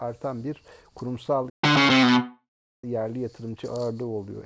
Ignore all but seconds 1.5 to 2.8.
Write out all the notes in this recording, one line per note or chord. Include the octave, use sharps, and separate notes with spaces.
D3
C#3
C3
B2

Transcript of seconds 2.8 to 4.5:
yerli yatırımcı ağırlığı oluyor.